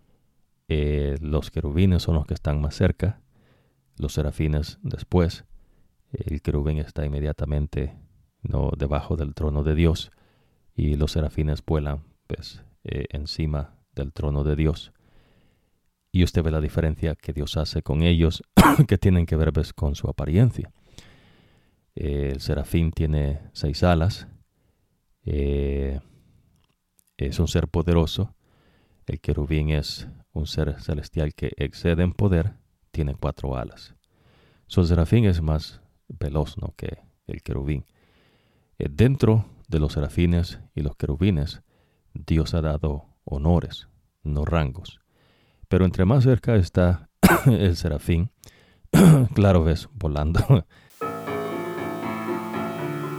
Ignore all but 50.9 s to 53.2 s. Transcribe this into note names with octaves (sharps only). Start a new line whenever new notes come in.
A1 A#4
A1 G#4
G4
F3
F#4
A1
D#4
A2 E4
F3 F4
A1 F#4
D3 F4
F#4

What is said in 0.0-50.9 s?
Eh, los querubines son los que están más cerca, los serafines después. El querubín está inmediatamente no debajo del trono de Dios y los serafines vuelan pues, eh, encima del trono de Dios. Y usted ve la diferencia que Dios hace con ellos, que tienen que ver pues, con su apariencia. El serafín tiene seis alas, eh, es un ser poderoso. El querubín es un ser celestial que excede en poder, tiene cuatro alas. Su serafín es más veloz ¿no? que el querubín. Eh, dentro de los serafines y los querubines, Dios ha dado honores, no rangos. Pero entre más cerca está el serafín, claro ves, volando